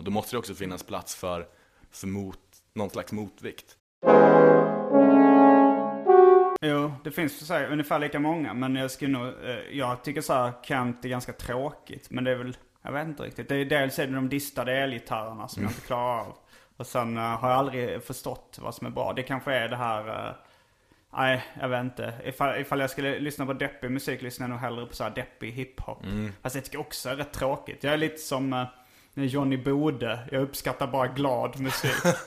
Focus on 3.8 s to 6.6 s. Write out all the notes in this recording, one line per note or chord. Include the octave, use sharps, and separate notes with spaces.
E3 G#3 B3 C#4 G4 C5
D3 G#3 A3 C#4
F#4 G4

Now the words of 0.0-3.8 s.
Då måste det också finnas plats för, för mot, någon slags motvikt.